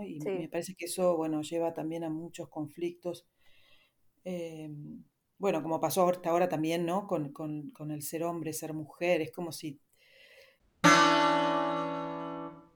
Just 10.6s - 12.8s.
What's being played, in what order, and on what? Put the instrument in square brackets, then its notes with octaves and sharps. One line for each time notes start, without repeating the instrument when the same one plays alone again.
[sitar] E3 C#4 D4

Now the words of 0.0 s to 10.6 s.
Y me parece que eso, bueno, lleva también a muchos conflictos. Eh, bueno, como pasó hasta ahora también, ¿no? Con, con, el ser hombre, ser mujer, es como si